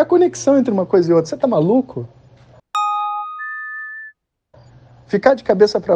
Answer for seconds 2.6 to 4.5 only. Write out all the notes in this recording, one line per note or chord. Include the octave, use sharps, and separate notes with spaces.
G#5 D#6
A6